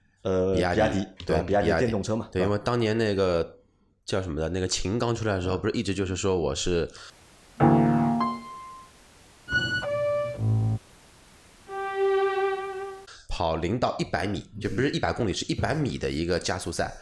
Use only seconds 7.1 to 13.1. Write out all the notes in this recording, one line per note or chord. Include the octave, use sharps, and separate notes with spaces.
D2 A2 E3 A#3
C6
F#6
D5
A1
G4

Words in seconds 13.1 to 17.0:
跑零到一百米，就不是一百公里，是一百米的一个加速赛。